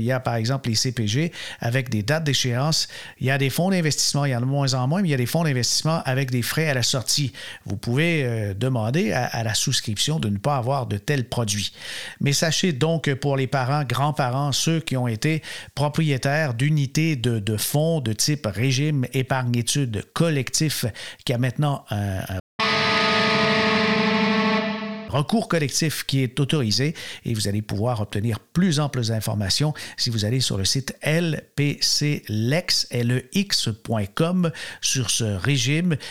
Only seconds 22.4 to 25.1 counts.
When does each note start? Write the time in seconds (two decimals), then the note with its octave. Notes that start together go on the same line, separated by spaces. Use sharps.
22.60 G#3 A3